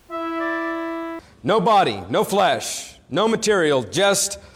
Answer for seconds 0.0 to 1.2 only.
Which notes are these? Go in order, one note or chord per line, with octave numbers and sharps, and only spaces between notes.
E4 E5
D5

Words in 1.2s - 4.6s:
No body, no flesh, no material, just